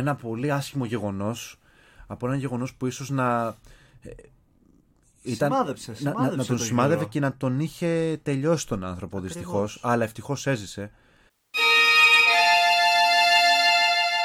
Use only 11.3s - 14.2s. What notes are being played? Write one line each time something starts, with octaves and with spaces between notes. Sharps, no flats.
A#4 D#6
F5 A5